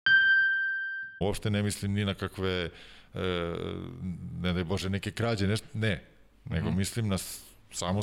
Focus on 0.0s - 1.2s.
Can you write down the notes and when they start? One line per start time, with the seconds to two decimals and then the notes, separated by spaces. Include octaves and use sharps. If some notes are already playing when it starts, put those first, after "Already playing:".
0.06 G6